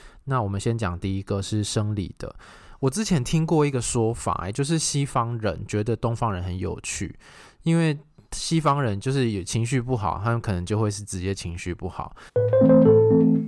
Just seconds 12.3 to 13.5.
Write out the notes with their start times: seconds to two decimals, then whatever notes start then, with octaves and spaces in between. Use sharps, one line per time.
12.36 A2 B4
12.53 C5
12.61 E3 A3 C4
12.69 C5
12.85 A2 A4
13.10 E3 A3 C4